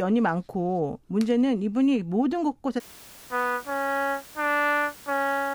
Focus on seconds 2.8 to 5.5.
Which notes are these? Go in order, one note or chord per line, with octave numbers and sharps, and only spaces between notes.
B3
C#4
D4
C#4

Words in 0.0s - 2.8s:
연이 많고 문제는 이분이 모든 곳곳에